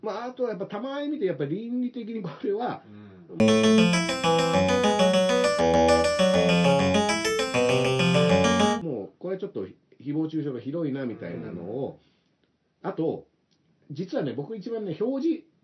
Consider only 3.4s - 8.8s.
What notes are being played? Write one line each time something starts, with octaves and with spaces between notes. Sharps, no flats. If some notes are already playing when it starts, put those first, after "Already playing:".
Already playing: A2
A3
A3
F3
E4
C4
E3
C4
F#2
B3
G#3
F#3
F#3
B3
D4
E2
E2
D4
D4
F#3
F2
F3
C#3
F#2
G#3
E4
A4
C4
B2
C3
C3
F3
D3
F#2
A#3
G#3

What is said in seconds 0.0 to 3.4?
まああとはやっぱたまに見て、やっぱり倫理的にこれは、うん。